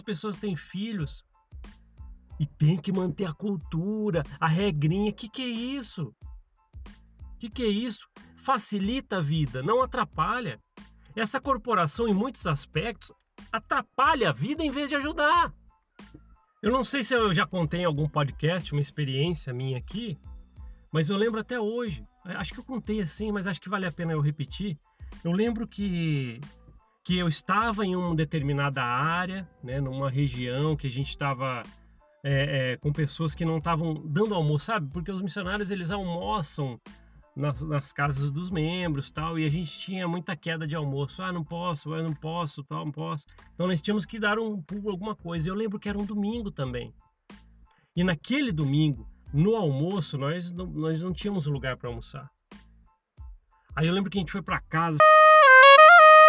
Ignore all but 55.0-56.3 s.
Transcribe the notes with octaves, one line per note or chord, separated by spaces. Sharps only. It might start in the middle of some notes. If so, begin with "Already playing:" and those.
Already playing: D#5
C#5
C5
C#5
D#5
F5
D#5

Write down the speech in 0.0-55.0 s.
as pessoas têm filhos. E tem que manter a cultura, a regrinha. Que que é isso? Que que é isso? Facilita a vida, não atrapalha. Essa corporação, em muitos aspectos, atrapalha a vida em vez de ajudar. Eu não sei se eu já contei em algum podcast uma experiência minha aqui, mas eu lembro até hoje. Acho que eu contei assim, mas acho que vale a pena eu repetir. Eu lembro que que eu estava em uma determinada área, né, numa região que a gente estava é, é, com pessoas que não estavam dando almoço, sabe? Porque os missionários eles almoçam nas, nas, casas dos membros tal, e a gente tinha muita queda de almoço. Ah, não posso, eu não posso, tal, não posso. Então nós tínhamos que dar um pulo, alguma coisa. Eu lembro que era um domingo também. E naquele domingo, no almoço, nós não, nós não tínhamos lugar para almoçar. Aí eu lembro que a gente foi para casa,